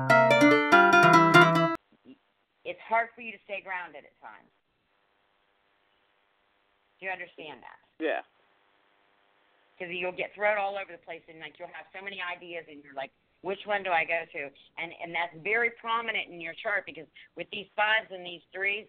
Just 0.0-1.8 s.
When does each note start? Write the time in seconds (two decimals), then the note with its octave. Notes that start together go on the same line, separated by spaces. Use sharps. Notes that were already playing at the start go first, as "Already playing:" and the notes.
Already playing: C3
0.10 A#3 E5
0.30 D5
0.41 D4
0.51 A4
0.72 G3 F4
0.93 F4
1.03 E3
1.13 E4
1.34 E3 F4
1.41 E4
1.55 E4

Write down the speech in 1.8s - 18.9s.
it's hard for you to stay grounded at times do you understand that Yeah. Because you'll get thrown all over the place and like you'll have so many ideas and you're like which one do I go to and and that's very prominent in your chart because with these fives and these threes